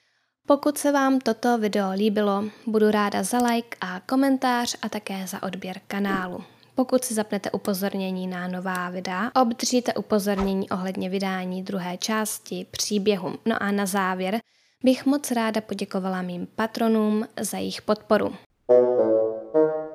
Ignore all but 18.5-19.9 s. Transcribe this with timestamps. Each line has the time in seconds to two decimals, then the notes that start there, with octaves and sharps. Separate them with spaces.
18.69 B2
18.98 A2
19.54 D#3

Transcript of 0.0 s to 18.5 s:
Pokud se vám toto video líbilo, budu ráda za like a komentář a také za odběr kanálu. Pokud si zapnete upozornění na nová videa, obdržíte upozornění ohledně vydání druhé části příběhu. No a na závěr bych moc ráda poděkovala mým patronům za jejich podporu.